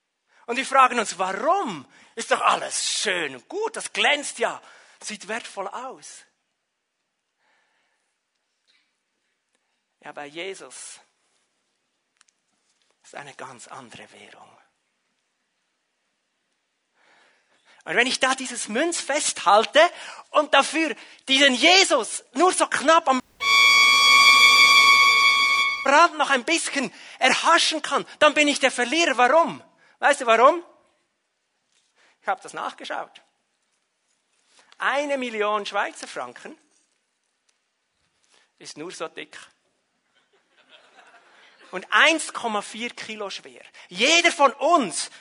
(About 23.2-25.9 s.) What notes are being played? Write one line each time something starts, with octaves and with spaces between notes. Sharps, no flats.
C#6 D6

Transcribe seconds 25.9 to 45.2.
Rand noch ein bisschen erhaschen kann, dann bin ich der Verlierer. Warum? Weißt du warum? Ich habe das nachgeschaut. Eine Million Schweizer Franken ist nur so dick. Und 1,4 Kilo schwer. Jeder von uns